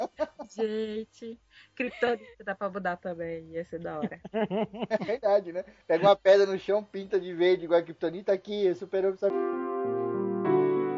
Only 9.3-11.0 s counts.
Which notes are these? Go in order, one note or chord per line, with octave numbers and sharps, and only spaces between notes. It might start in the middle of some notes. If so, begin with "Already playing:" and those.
Already playing: C4 F4 G4
C4
A#2
G3
D3 E4 F#4
B3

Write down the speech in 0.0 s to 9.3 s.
Gente. Kryptonita dá pra mudar também, ia ser da hora. É verdade, né? Pega uma pedra no chão, pinta de verde igual a Kryptonita aqui, o super-homem sai